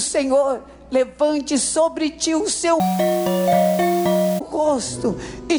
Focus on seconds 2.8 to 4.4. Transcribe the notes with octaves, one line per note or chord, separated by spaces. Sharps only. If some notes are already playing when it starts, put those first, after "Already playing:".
Already playing: F#3 F#5
F4 D#5
F#3 C#5
F5
F#3 D#5
F4 F5
F#3 D#5